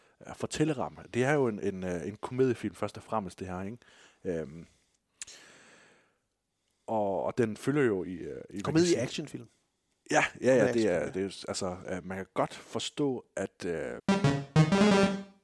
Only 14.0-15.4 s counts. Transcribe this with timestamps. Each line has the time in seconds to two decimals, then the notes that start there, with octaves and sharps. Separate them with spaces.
14.09 G3
14.24 C#3
14.56 D#3
14.72 G3
14.81 G#3
14.91 G3